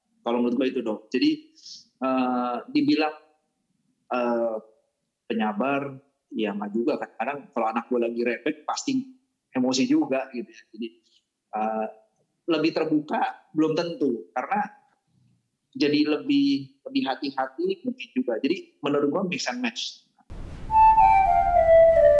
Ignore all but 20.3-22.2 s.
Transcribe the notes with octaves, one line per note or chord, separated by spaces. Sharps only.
A5
G5
F5
E5
E5
D5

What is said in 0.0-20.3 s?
Kalau menurut gue itu dong jadi uh, dibilang uh, penyabar ya nggak juga kan. Kadang kalau anak gue lagi repet pasti emosi juga gitu ya. Jadi uh, lebih terbuka belum tentu. Karena jadi lebih lebih hati-hati mungkin juga. Jadi menurut gue mix and match.